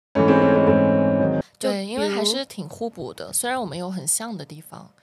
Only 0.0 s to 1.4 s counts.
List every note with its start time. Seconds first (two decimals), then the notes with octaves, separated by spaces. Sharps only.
0.15 G#2 E3 A3 C#4
0.28 G#3 C4
0.42 A3 C#4
0.54 G#3 C4
0.67 G#2 E3 G#3 C4
1.20 D#3 F#3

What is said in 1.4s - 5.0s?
对，因为还是挺互补的，虽然我们有很像的地方。